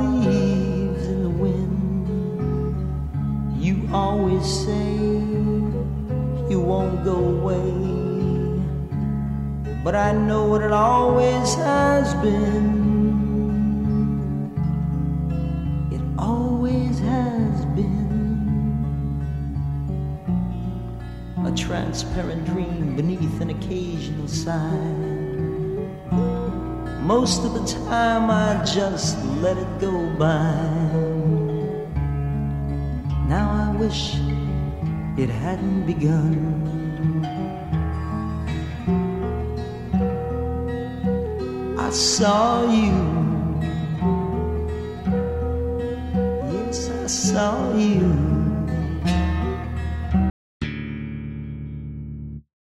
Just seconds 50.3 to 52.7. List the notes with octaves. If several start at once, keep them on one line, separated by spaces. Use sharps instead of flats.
D2 A2 C#3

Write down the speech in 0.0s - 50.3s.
leaves in the wind. You always say you won't go away but I know what it always has been. It always has been a transparent dream beneath an occasional sigh. Most of the time, I just let it go by. Now I wish it hadn't begun. Saw you. Yes, I saw you.